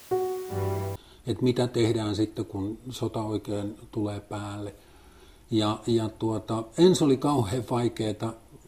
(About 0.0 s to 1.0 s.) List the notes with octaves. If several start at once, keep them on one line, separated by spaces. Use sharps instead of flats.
F#4
G2 E3 G3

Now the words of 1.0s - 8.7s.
että mitä tehdään sitten, kun sota oikein tulee päälle. Ja, ja tuota, ensin oli kauhean vaikeaa